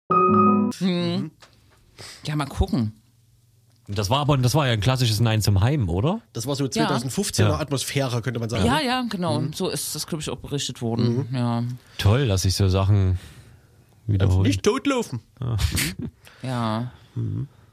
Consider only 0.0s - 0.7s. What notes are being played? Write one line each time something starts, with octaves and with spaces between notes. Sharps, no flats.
F#3 D#6
G#2
D#6
B3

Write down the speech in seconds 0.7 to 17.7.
Ja, mal gucken. Das war aber, das war ja ein klassisches Nein zum Heim, oder? Das war so 2015er Ja. Atmosphäre, könnte man sagen. Ja, ja, genau. So ist das, glaube ich, auch berichtet worden. Ja, Toll, dass sich so Sachen wiederholen. Nicht totlaufen. ja.